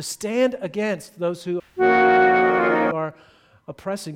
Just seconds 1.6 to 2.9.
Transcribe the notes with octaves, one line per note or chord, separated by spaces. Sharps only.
F2 D#3 A#3 C#4 F#4
F4
D#4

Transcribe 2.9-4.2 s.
are oppressing.